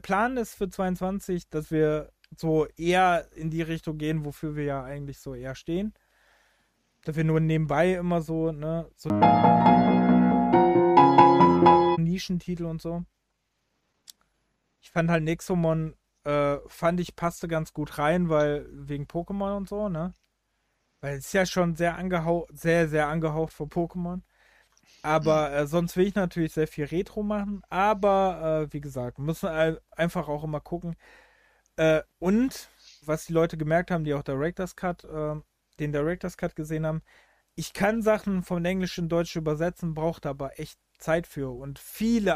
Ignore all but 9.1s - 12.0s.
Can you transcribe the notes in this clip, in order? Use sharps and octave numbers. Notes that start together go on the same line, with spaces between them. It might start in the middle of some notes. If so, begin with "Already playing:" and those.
Already playing: G#2
A#1 F5 G#5
A#1 F5 G#5
A#5
B1 F5 G#5
B1
B1
B1
F3 F#5 A#5
F3
C#3 G#5 B5
F3 G#5 B5
F2 B5
F3 G#5 B5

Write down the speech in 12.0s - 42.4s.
Nischentitel und so. Ich fand halt Nexomon, äh, fand ich passte ganz gut rein, weil wegen Pokémon und so, ne? Weil es ist ja schon sehr angehaucht, sehr, sehr angehaucht von Pokémon. Aber äh, sonst will ich natürlich sehr viel Retro machen. Aber äh, wie gesagt, müssen einfach auch immer gucken. Äh, und was die Leute gemerkt haben, die auch Director's Cut, äh, den Director's Cut gesehen haben, ich kann Sachen vom Englisch in Deutsch übersetzen, braucht aber echt Zeit für. Und viele